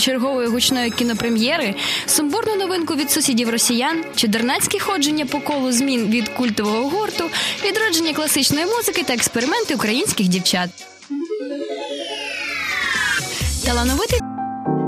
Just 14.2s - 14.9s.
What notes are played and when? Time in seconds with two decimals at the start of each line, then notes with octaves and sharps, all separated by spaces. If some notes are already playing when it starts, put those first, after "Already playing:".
Already playing: A2 C4 G5
14.38 G5
14.65 D#3 F#3 A3 C4 G5